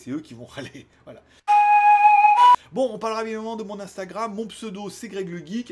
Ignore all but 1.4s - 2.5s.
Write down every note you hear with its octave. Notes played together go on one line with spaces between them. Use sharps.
G#5
B5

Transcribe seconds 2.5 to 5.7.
Bon, on parlera évidemment de mon Instagram. Mon pseudo, c'est Greg le Geek.